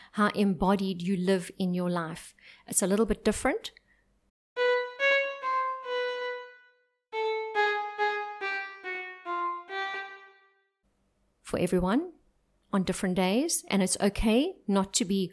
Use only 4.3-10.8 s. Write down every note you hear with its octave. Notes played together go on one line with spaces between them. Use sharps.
B4
C#5
C5
B4
A4
G#4
G#4
G4
F#4
F4
G4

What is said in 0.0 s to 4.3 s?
how embodied you live in your life. It's a little bit different